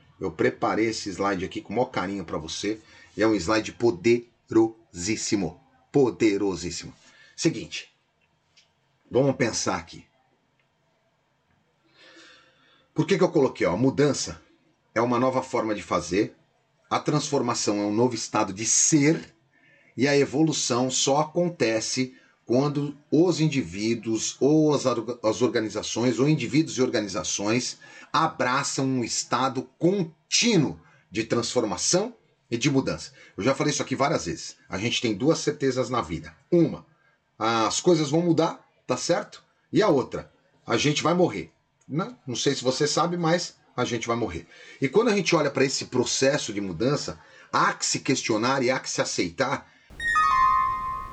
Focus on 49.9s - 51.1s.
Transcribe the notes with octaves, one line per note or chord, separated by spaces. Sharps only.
A#6
A6
D#6
C#6
C6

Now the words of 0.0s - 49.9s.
Eu preparei esse slide aqui com o maior carinho para você. É um slide poderosíssimo. Poderosíssimo. Seguinte, vamos pensar aqui. Por que, que eu coloquei? Ó, a mudança é uma nova forma de fazer, a transformação é um novo estado de ser e a evolução só acontece quando os indivíduos ou as, as organizações, ou indivíduos e organizações, abraçam um estado contínuo de transformação e de mudança. Eu já falei isso aqui várias vezes. A gente tem duas certezas na vida. Uma, as coisas vão mudar, tá certo? E a outra, a gente vai morrer. Não, não sei se você sabe, mas a gente vai morrer. E quando a gente olha para esse processo de mudança, há que se questionar e há que se aceitar